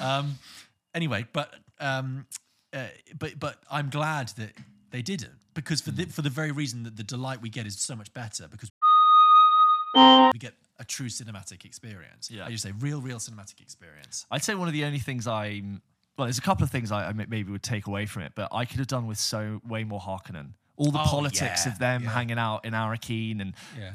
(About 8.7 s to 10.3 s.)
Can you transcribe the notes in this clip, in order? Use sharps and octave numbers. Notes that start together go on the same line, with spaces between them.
D#6
C4 A#5 G7